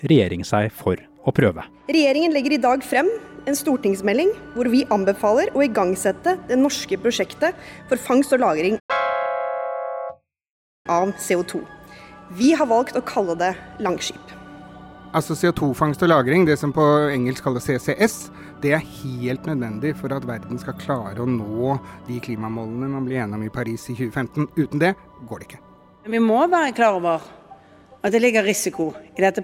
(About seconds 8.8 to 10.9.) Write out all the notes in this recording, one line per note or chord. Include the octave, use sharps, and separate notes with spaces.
C5 C#5 E5 F5 G#5 C#6